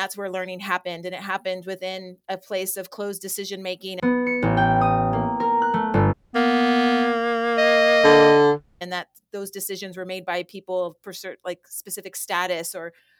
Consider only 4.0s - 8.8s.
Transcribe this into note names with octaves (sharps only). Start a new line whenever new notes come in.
B3
C#7
A1
G5
D#6
A#3
A#4
F#6
A3
G1
A#3 B3
D#5
D3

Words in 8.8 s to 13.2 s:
and that those decisions were made by people for certain, like specific status or,